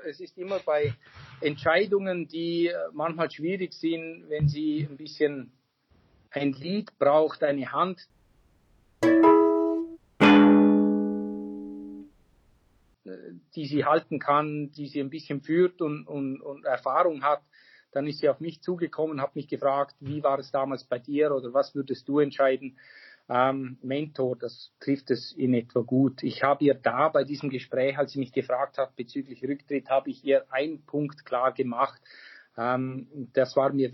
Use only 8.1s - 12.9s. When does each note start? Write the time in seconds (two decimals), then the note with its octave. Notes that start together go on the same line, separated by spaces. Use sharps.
9.03 E4 C#5 D5
9.23 G#4 E5 B5
10.21 G#3 D4 B4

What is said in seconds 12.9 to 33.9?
äh, die sie halten kann, die sie ein bisschen führt und, und, und Erfahrung hat. Dann ist sie auf mich zugekommen, hat mich gefragt, wie war es damals bei dir oder was würdest du entscheiden? ähm, Mentor, das trifft es in etwa gut. Ich habe ihr da bei diesem Gespräch, als sie mich gefragt hat bezüglich Rücktritt, habe ich ihr einen Punkt klar gemacht. Ähm, das war mir